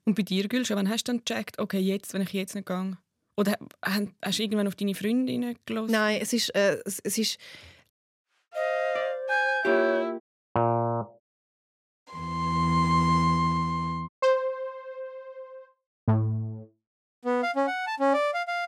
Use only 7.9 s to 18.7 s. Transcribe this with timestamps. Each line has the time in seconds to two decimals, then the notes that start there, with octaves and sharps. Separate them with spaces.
8.55 C5 D#5 F5
8.95 D5
9.29 G#5 G6
9.65 A#3 E4 F4 G4 C#5
10.56 A#2
12.13 E2 C6
14.22 C5
16.08 A2
17.25 B3
17.43 F5
17.56 C#4
17.67 F#5
17.87 A5
18.00 C#4
18.13 D5
18.34 F5
18.48 F5